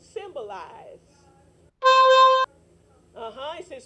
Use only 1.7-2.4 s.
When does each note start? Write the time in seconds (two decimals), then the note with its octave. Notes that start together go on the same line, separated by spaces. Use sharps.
1.85 C5
2.08 C5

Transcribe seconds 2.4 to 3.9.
Uh huh, it's his